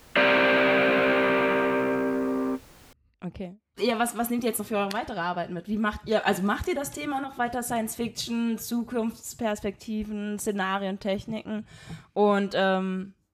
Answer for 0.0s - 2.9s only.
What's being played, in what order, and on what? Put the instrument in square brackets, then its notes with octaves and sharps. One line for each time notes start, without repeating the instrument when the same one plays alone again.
[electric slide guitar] C4 G4 A#4 C5 D5